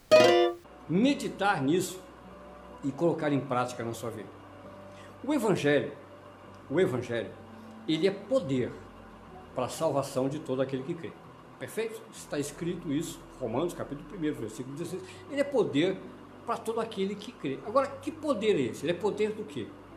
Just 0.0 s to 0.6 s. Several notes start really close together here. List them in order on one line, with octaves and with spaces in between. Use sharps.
D#5 B4 F4 C5 D5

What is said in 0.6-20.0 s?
meditar nisso e colocar em prática na sua vida. O Evangelho, o Evangelho, ele é poder para a salvação de todo aquele que crê. Perfeito? Está escrito isso, Romanos capítulo 1, versículo 16. Ele é poder para todo aquele que crê. Agora, que poder é esse? Ele é poder do quê?